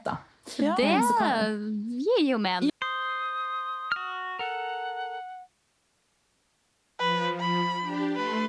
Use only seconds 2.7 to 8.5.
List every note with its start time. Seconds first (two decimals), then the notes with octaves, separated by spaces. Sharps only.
2.82 C5 D#6
3.92 F#4 F6
4.39 A4 A#4 F#5
6.99 F3 B4
7.40 B5
7.81 D4 G4
8.16 A3 B4 C6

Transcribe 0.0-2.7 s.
da. Ja. Det gir jo mening.